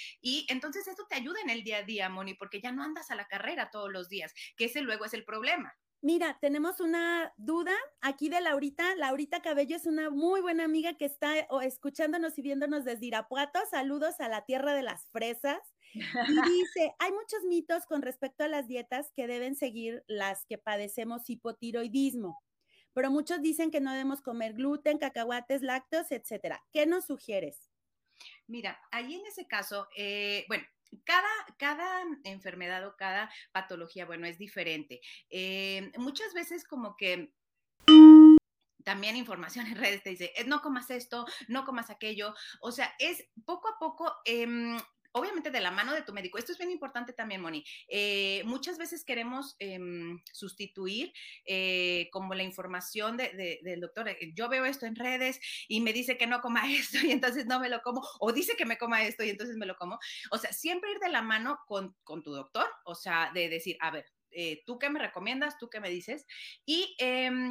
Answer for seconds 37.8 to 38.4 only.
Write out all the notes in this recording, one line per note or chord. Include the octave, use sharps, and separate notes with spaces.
D#4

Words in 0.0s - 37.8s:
y entonces esto te ayuda en el día a día, Moni, porque ya no andas a la carrera todos los días, que ese luego es el problema. Mira, tenemos una duda aquí de Laurita. Laurita Cabello es una muy buena amiga que está escuchándonos y viéndonos desde Irapuato. Saludos a la tierra de las fresas. Y dice, hay muchos mitos con respecto a las dietas que deben seguir las que padecemos hipotiroidismo, pero muchos dicen que no debemos comer gluten, cacahuates, lácteos, etcétera. ¿Qué nos sugieres? Mira, ahí en ese caso, eh, bueno, cada, cada, enfermedad o cada patología, bueno, es diferente. Eh, muchas veces como que